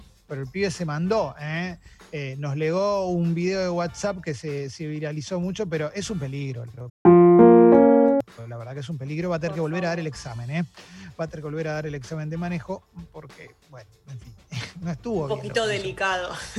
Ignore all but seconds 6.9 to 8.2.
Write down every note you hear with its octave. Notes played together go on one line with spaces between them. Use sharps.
F3
A#3
C#4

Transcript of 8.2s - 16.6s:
La verdad que es un peligro. Va a tener que volver a dar el examen. ¿eh? Va a tener que volver a dar el examen de manejo porque, bueno, en fin, no estuvo bien. Un poquito delicado.